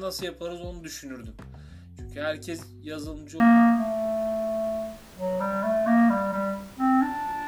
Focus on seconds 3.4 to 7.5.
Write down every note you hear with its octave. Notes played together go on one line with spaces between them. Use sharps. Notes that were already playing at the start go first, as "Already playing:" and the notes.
Already playing: A#3
A3
F#3
G3
A3
A#3
G3
G3
C4
D4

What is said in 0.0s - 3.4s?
nasıl yaparız onu düşünürdüm. Çünkü herkes yazılımcı